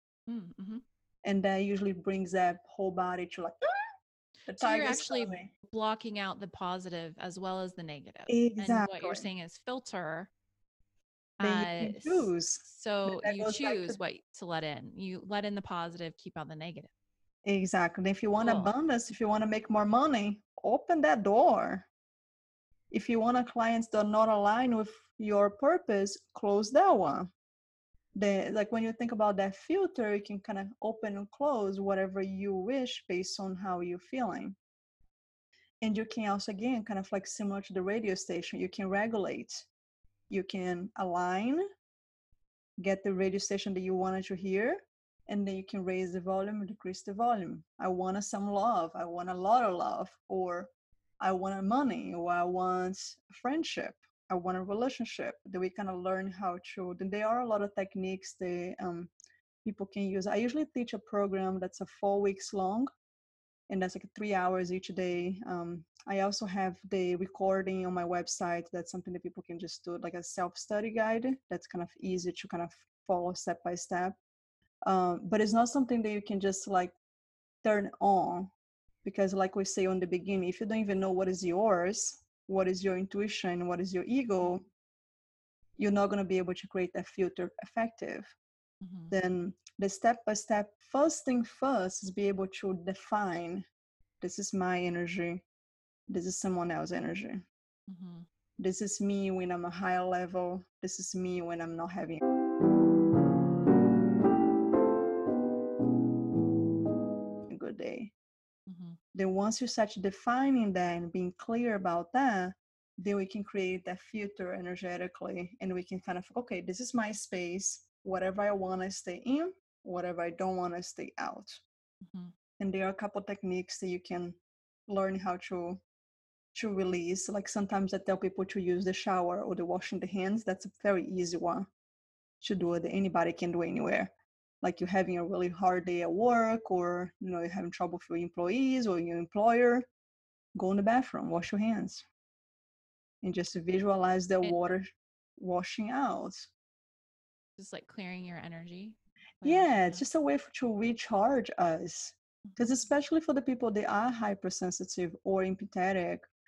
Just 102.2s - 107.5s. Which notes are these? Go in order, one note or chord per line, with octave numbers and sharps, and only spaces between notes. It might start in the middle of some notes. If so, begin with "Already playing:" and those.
Already playing: C4 E4 G4 C5 F5
E3 G3 B3 E4 G4
C#3 F3 A#3 C#4
A#2 G3 A#3 C#4 F#4
A3 C#4 E4 G4
C4 F4 A4 C5
B3 D#4 G4 B4
B2 G#3 C#4 E4
A2 E3 G#3 B3
G#3 B3 D#4 G#4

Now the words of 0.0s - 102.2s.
mm-hmm. and that usually brings that whole body to like the so you're actually blocking out the positive as well as the negative. Exactly. And what you're saying is filter. Uh, you choose. So you choose to- what to let in. You let in the positive, keep out the negative. Exactly. If you want cool. abundance, if you want to make more money, open that door. If you want a clients that not aligned with your purpose, close that one the like when you think about that filter you can kind of open and close whatever you wish based on how you're feeling. And you can also again kind of like similar to the radio station you can regulate. You can align get the radio station that you wanted to hear and then you can raise the volume or decrease the volume. I want some love i want a lot of love or i want money or i want friendship A relationship that we kind of learn how to. Then there are a lot of techniques that um, people can use. I usually teach a program that's a four weeks long, and that's like three hours each day. Um, I also have the recording on my website. That's something that people can just do, like a self-study guide. That's kind of easy to kind of follow step by step. Um, but it's not something that you can just like turn on because like we say on the beginning if you don't even know what is yours what is your intuition, what is your ego, you're not going to be able to create that filter effective. mm-hmm. then the step by step first thing first is be able to define this is my energy this is someone else's energy mm-hmm. this is me when i'm a higher level this is me when i'm not having